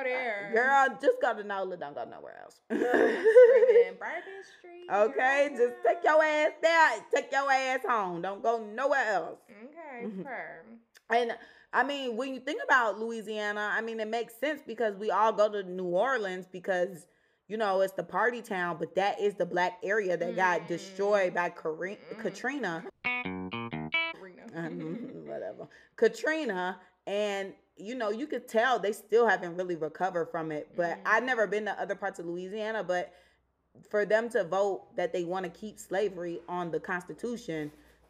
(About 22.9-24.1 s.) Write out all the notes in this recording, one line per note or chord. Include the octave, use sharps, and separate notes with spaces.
B3
F#2
A#2
D#2
E4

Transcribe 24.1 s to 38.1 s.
Karina. Um, whatever. Katrina. And, you know, you could tell they still haven't really recovered from it. But Mm. I've never been to other parts of Louisiana, but for them to vote that they want to keep slavery on the Constitution,